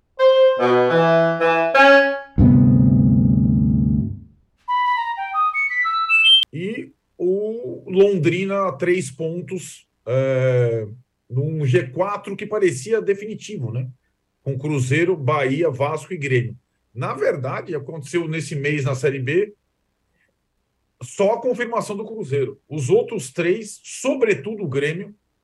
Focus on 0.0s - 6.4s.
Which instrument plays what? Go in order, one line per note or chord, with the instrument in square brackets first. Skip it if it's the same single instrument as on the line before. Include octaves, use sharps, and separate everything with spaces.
[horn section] C5
B2
E3
E3
C#4
[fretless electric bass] D2 G2 C3 B3
[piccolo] B5
B5
A#5
G5
D#6
C#7
B6
E6
E7
G7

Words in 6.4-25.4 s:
E o Londrina, três pontos, é, num G4 que parecia definitivo, né? Com Cruzeiro, Bahia, Vasco e Grêmio. Na verdade, aconteceu nesse mês na Série B só a confirmação do Cruzeiro. Os outros três, sobretudo o Grêmio,